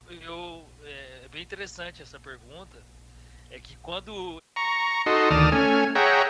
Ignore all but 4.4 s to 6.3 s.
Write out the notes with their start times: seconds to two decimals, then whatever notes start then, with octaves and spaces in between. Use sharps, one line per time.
4.56 A#5 C#6
5.06 D#4 F#4 A4 D#5 C6
5.31 D2 D#3 D5 A5 D#6 F6
5.52 A3 C#4 G#5 F6
5.95 G#4 C#5 E5 F#5 G5 A#5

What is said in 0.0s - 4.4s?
Eu, é, é bem interessante essa pergunta. É que quando